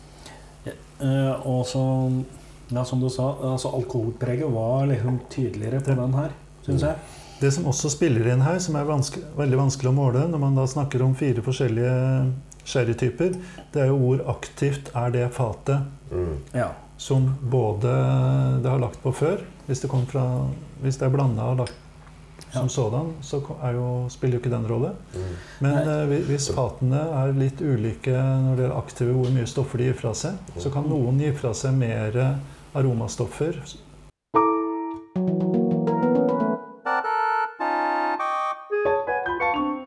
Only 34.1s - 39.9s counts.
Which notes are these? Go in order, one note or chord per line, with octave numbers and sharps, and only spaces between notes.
E4 A4 A#5 D6
F#3
E3
F#3
A#3
E3
A#4
B3
C#4
B4
A3
C4 A#4 D5 F#5 A5
A4 A#4 F#6
C#4 D#4 F4 A5
D#5 G5 C#6 D6
G#4
C#5 A5
B4 C#5 F#5 G#5
F4 B5 G6
B4 F5 A5 C#6
C4 D4 C#6 F7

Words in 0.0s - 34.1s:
Eh, og så, ja, som du sa, altså alkoholpreget var liksom tydeligere på Ja. den her, syns jeg. Det som også spiller inn her, som er vanske, veldig vanskelig å måle når man da snakker om fire forskjellige sherrytyper, det er jo hvor aktivt er det fatet Mm. Ja. som både det har lagt på før. Hvis det, fra, hvis det er blanda og lagt Ja. som sådan, så er jo, spiller jo ikke den rolle. Mm. Men eh, hvis fatene er litt ulike når det er aktive, hvor mye stoffer de gir fra seg, så kan noen gi fra seg mer aromastoffer